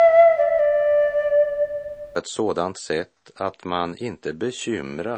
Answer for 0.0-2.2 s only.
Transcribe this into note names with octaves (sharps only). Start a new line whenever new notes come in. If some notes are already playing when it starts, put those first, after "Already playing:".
Already playing: E5
D5
E5
D5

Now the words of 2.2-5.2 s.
ett sådant sätt att man inte bekymrar